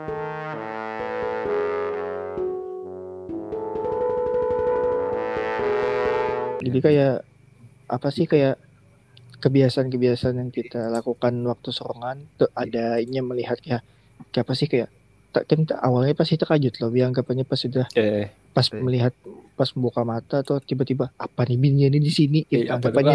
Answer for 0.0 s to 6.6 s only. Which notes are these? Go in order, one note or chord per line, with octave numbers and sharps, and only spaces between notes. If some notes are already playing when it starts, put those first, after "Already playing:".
Already playing: D#3
A4
A2
B4
A4
F#2 G#4
F#2
F#4
F#2
G#2 E4
A4
A4
B4
A4
B4
A4
B4
A4
B4
A4
B4
A4
F#2 B4
A4
B4
A4
A2 A4
A4
B2 G#4
B4
A4
A4